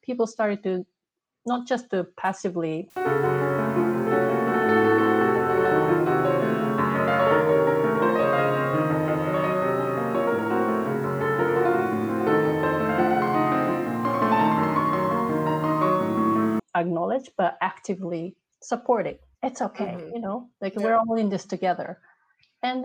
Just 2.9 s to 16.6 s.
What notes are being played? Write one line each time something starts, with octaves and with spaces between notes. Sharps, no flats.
F#4
C#3 A4
F#2 F#4
C#4
A3
F3 F4
C3
A4
C#4 F#4
A#3 F#4
A3 F#4
A4
F#4
A2 A4
F#4
A2 A4
F#4
C4 A4
F#4
A4
C3 F#4
A4
F2 F#4
A4
F#4
F#3 A4
F#4
D#3
F3 F4
C3 F#4
C4 C#5
A3
C#3
F#2
F#2 D#5
F5
F#3
C#5
A4
D#3 A#4
C3 C#5
C#4 A#4
A3 A#4
A#4
F3 C5
D#5
C#3 C#5
F5
C#3 D#5
C4
D#3
F2
F2
F#3
C#5
F#3 D#5
C3
C#4
A#3
F3 C#5
A#4
A2
A#4
C4 F#4
A3
C#3
F#2
F#2 A4
F3 A#4
F3 F#4
F4
A2 F#4
A2
C4
F#4
D#3 A4
F2
F2 C5
A3
F5
F3 F#5
F#5
C#3
C6
D#4
C4
F3
A#2
C#4 C6
C#6
A3 C6
A5
D#3 A#5
C6
F#2
C6
F#2 C#6
F#3 C6
A#3
D#3
D#3 A#5
D#4 C6
F#3 C#6
A2
A2
A3